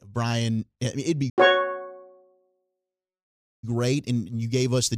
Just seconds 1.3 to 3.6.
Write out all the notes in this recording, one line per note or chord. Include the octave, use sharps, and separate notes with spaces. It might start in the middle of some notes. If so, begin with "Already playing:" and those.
F#4 C#5 C#6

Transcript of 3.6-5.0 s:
great. And you gave us the